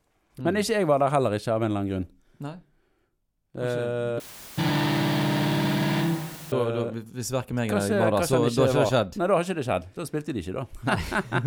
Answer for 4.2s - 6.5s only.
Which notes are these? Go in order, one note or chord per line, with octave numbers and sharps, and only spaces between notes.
D3 E3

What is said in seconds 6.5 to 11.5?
da, da, hvis verken meg eller jeg var der, så da har ikke det skjedd. Nei, da har ikke det skjedd. Da spilte de ikke, da.